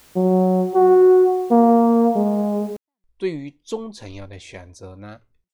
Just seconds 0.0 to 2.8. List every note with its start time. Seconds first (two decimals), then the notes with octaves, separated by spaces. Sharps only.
0.16 F#3
0.75 F#4
1.51 A#3
2.16 G#3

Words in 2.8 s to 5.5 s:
对于中成药的选择呢，